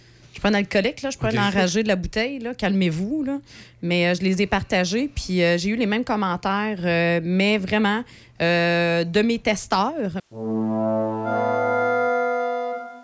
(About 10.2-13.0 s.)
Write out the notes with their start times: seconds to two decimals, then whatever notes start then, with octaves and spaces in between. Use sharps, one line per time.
10.34 A2
11.25 B3 F5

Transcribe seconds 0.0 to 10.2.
suis pas un alcoolique, là. Je suis pas un enragé de la bouteille, là. Calmez-vous, là. Mais euh, je les ai partagés, puis euh, j'ai eu les mêmes commentaires, euh, mais vraiment euh, de mes testeurs.